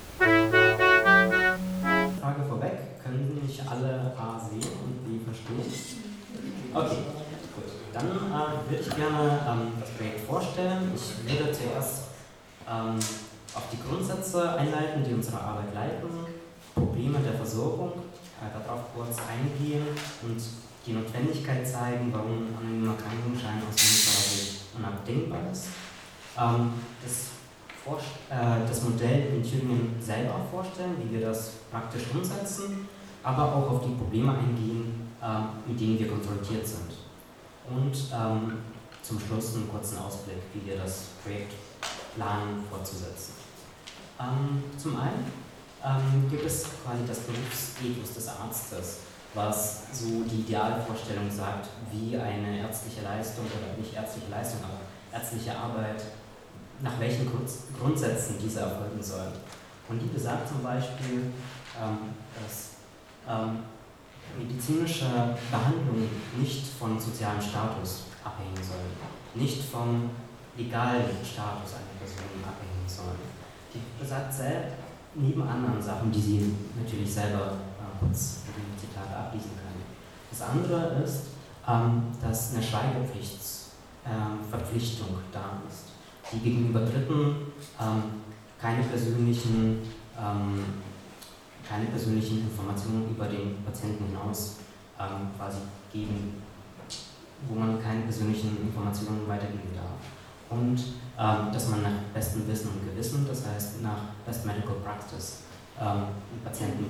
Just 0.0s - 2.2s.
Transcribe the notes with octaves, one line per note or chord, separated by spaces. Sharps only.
F#4
A2 E4
A2 F#4
A2 F#4
F#3 G4
F#3 F#4
F#3
C#3 E4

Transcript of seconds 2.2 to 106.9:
Frage vorweg, können Sie mich alle A sehen und B verstehen? Okay, gut. Dann äh, würde ich gerne ähm, das Projekt vorstellen. Ich würde zuerst ähm, auf die Grundsätze einleiten, die unsere Arbeit leiten, Probleme der Versorgung, äh, darauf kurz eingehen und die Notwendigkeit zeigen, warum anonymer Krankenschein aus unabdingbar ist. Ähm, das, äh, das, Modell in Thüringen selber vorstellen, wie wir das praktisch umsetzen, aber auch auf die Probleme eingehen, äh, mit denen wir konfrontiert sind. Und ähm, zum Schluss einen kurzen Ausblick, wie wir das Projekt planen fortzusetzen. Ähm, zum einen ähm, gibt es quasi das Berufsethos des Arztes was so die Idealvorstellung sagt, wie eine ärztliche Leistung oder nicht ärztliche Leistung, aber ärztliche Arbeit, nach welchen Grundsätzen diese erfolgen soll. Und die besagt zum Beispiel, ähm, dass ähm, medizinische Behandlung nicht vom sozialen Status abhängen soll, nicht vom legalen Status einer Person abhängen soll. Die besagt selbst, neben anderen Sachen, die sie natürlich selber kurz Zitat ablesen können. Das andere ist, ähm, dass eine Schweigepflichtverpflichtung ähm, da ist, die gegenüber Dritten ähm, keine persönlichen keine persönlichen Informationen über den Patienten hinaus quasi geben, wo man keine persönlichen Informationen weitergeben darf. Und dass man nach bestem Wissen und Gewissen, das heißt nach Best Medical Practice, Patienten